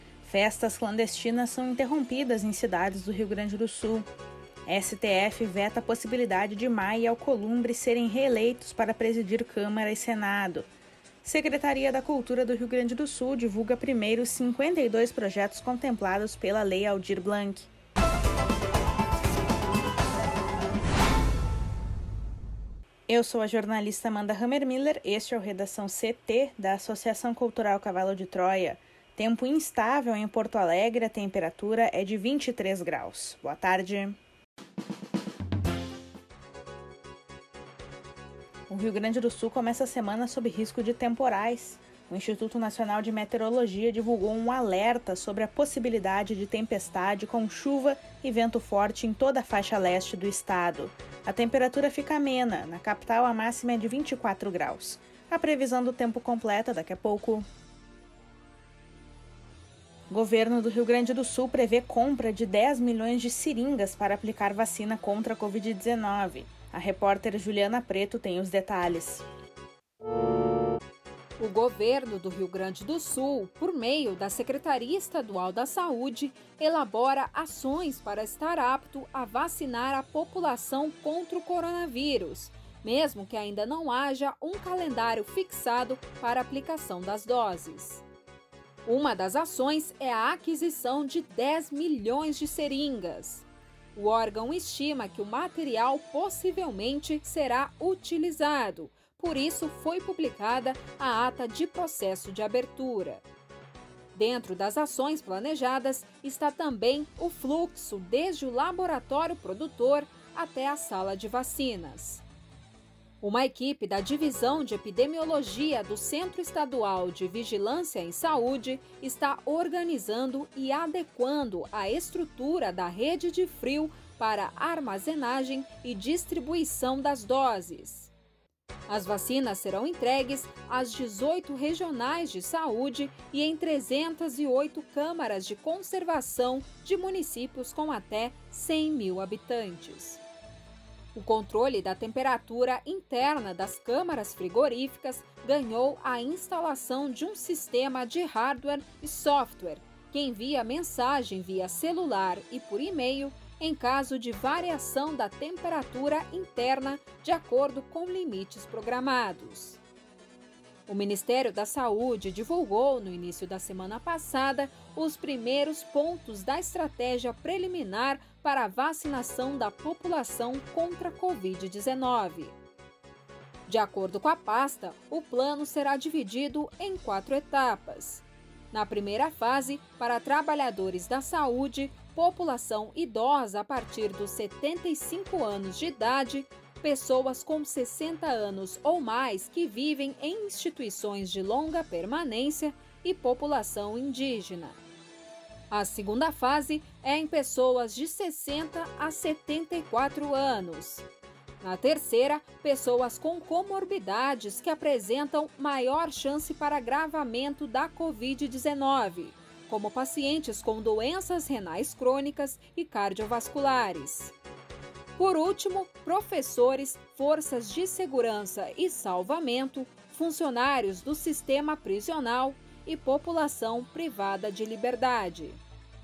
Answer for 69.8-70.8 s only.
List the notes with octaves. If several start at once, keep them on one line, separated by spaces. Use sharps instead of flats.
D2 A#2 A#3 A4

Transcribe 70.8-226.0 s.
O governo do Rio Grande do Sul, por meio da Secretaria Estadual da Saúde, elabora ações para estar apto a vacinar a população contra o coronavírus, mesmo que ainda não haja um calendário fixado para aplicação das doses. Uma das ações é a aquisição de 10 milhões de seringas. O órgão estima que o material possivelmente será utilizado, por isso foi publicada a ata de processo de abertura. Dentro das ações planejadas está também o fluxo desde o laboratório produtor até a sala de vacinas. Uma equipe da Divisão de Epidemiologia do Centro Estadual de Vigilância em Saúde está organizando e adequando a estrutura da rede de frio para armazenagem e distribuição das doses. As vacinas serão entregues às 18 regionais de saúde e em 308 câmaras de conservação de municípios com até 100 mil habitantes. O controle da temperatura interna das câmaras frigoríficas ganhou a instalação de um sistema de hardware e software que envia mensagem via celular e por e-mail em caso de variação da temperatura interna de acordo com limites programados. O Ministério da Saúde divulgou no início da semana passada os primeiros pontos da estratégia preliminar para a vacinação da população contra a Covid-19. De acordo com a pasta, o plano será dividido em quatro etapas. Na primeira fase, para trabalhadores da saúde, população idosa a partir dos 75 anos de idade, pessoas com 60 anos ou mais que vivem em instituições de longa permanência e população indígena. A segunda fase é em pessoas de 60 a 74 anos. Na terceira, pessoas com comorbidades que apresentam maior chance para agravamento da Covid-19, como pacientes com doenças renais crônicas e cardiovasculares. Por último, professores, forças de segurança e salvamento, funcionários do sistema prisional e população privada de liberdade.